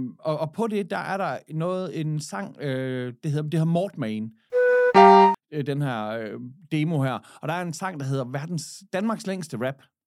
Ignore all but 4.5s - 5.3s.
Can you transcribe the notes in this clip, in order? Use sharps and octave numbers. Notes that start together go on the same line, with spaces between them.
B4
G3 G4 F5 A#5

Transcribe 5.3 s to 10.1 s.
øh, den her øh, demo her. Og der er en sang, der hedder verdens, Danmarks længste rap